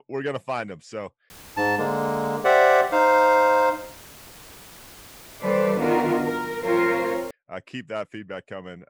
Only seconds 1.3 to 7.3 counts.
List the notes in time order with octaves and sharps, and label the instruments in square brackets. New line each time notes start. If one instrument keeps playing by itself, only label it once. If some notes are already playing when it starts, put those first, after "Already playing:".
[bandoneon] G#2 A5
D3 G#3 A#3
G4 C5 D5 E5 F#5
D#4 C5 F5
[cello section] E3 G3 A4 B4 C5 D5
D#3 B3 D4 F4 F#4 A#4
A#4
F3 C4 F4 A#4 C5 C#5